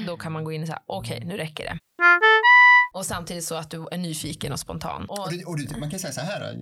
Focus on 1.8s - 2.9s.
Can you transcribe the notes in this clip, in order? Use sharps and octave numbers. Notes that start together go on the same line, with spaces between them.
F4
A4
B5